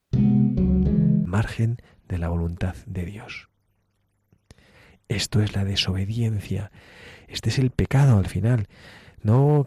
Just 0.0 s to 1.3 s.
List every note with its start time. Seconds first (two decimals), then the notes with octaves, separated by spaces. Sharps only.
0.13 C3 G#3 B3
0.57 C#2 F#3
0.85 C#3 E3 G#3